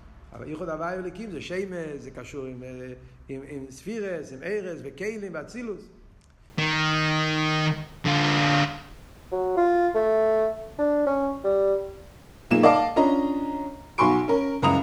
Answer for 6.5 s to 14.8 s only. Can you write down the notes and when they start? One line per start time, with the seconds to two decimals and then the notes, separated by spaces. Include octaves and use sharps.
6.59 D#3
8.05 D3 F4
9.32 F#3
9.57 F4
9.95 A3
10.79 D4
11.07 C#4
11.44 G3
12.50 B1 G#3 A#3 F4 E7
12.63 D5 D#5 F5 A5 D6
12.96 C#4 D4 F4 D#5 A#5
13.98 B1 F#4 G#5 C6 C#6 D7
14.28 C#4 A#4
14.62 F#1 C#2 A#5 D#6 F7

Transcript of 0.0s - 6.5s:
אבל ייחוד הוואי אליקים זה שמש, זה קשור עם, עם, עם ספירס, עם ארז וכלים ואצילוס.